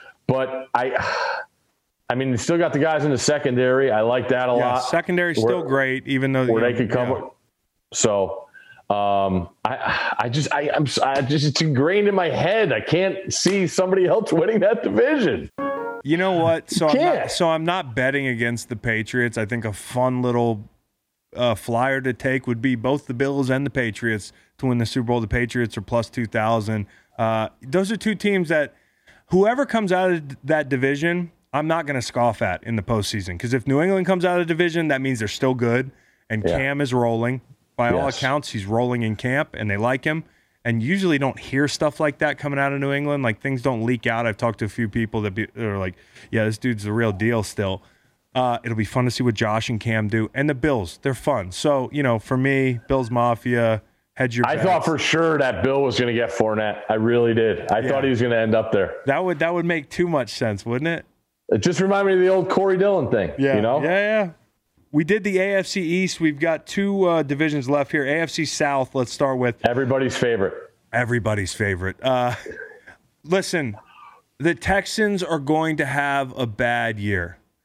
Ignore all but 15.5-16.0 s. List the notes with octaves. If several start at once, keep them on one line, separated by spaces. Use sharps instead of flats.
C#4 C#5
A#4